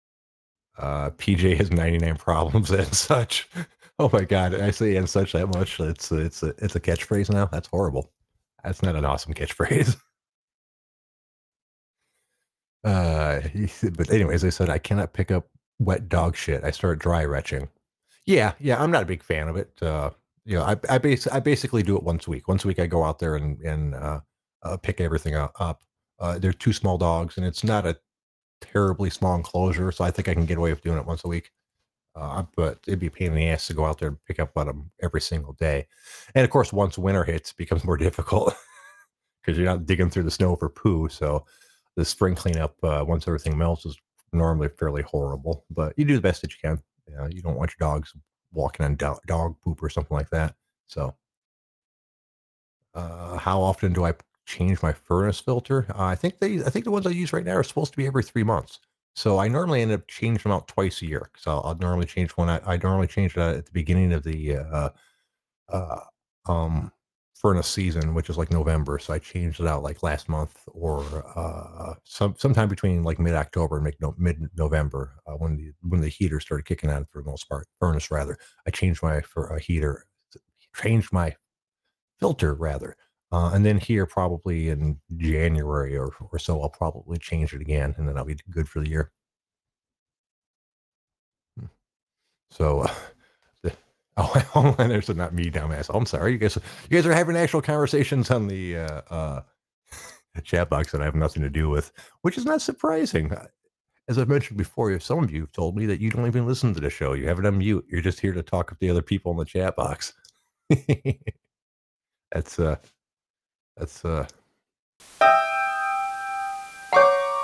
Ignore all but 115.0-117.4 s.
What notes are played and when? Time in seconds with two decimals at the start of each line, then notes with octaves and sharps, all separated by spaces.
115.21 E5 G5 D#6 E6
116.93 C#5 F#5 A#5 C#6 D6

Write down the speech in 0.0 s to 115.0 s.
PJ has 99 problems and such. Oh my god, I say and such that much. It's it's a, it's a catchphrase now. That's horrible. That's not an awesome catchphrase. Uh, but anyways, I said I cannot pick up wet dog shit. I start dry retching. Yeah, yeah, I'm not a big fan of it. Uh, you know, I I, base, I basically do it once a week. Once a week, I go out there and and uh, uh, pick everything up. Uh, they're two small dogs, and it's not a terribly small enclosure, so I think I can get away with doing it once a week. Uh, but it'd be a pain in the ass to go out there and pick up on them every single day. And of course, once winter hits, it becomes more difficult because you're not digging through the snow for poo. So the spring cleanup, uh, once everything melts, is normally fairly horrible, but you do the best that you can. You, know, you don't want your dogs walking on do- dog poop or something like that. So, uh, how often do I change my furnace filter? Uh, I think they, I think the ones I use right now are supposed to be every three months. So I normally end up changing them out twice a year. So I'll, I'll normally change one. I, I, normally change it at the beginning of the uh, uh, um, furnace season, which is like November. So I changed it out like last month or uh, some sometime between like mid October and mid November uh, when the when the heater started kicking on for the most part, furnace rather. I changed my for a heater, changed my filter rather. Uh, and then here, probably in January or, or so, I'll probably change it again, and then I'll be good for the year. Hmm. So, uh, Oh, and there's not me, dumbass. Oh, I'm sorry. You guys, you guys are having actual conversations on the uh, uh, chat box that I have nothing to do with, which is not surprising. As I've mentioned before, some of you have told me that you don't even listen to the show. You have it on mute. You're just here to talk with the other people in the chat box. that's uh, that's uh,